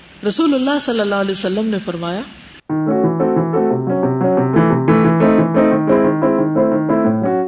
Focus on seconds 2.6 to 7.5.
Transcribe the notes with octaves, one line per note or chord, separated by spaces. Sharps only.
D#3
A3 C#4 F#4
E3
A3 C4 F#4 A4
E3
A3 C4 F#4 A4
C3
F#3 C#4
C3
F#3 C#4
C3
E3 A3
C3
E3 A3
E3
A3 C4 D#4
E3
A3 C4 D#4
D#3
G#3 C4 E4
D#3
G#3 C4 E4
D#3
A3 C4 E4 C5
D#3
A3 C4 E4 C5
A2
F#3 C#4 F#4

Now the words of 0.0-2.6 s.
رسول اللہ صلی اللہ علیہ وسلم نے فرمایا،